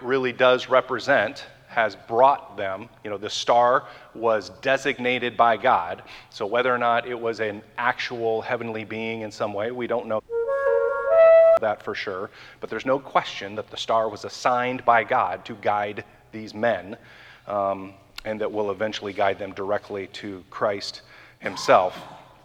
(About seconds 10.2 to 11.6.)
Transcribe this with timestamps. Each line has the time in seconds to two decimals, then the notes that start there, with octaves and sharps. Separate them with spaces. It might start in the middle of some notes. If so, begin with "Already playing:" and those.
10.30 A#4
10.46 C#5
10.67 A#4
10.89 C#5
11.09 E5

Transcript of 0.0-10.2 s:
really does represent, has brought them. You know, the star was designated by God. So whether or not it was an actual heavenly being in some way, we don't know